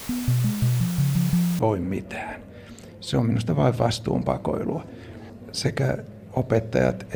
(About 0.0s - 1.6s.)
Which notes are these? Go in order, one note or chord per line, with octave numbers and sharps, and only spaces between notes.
B3
B2
G#3
B2
F3
C#3
F3
F3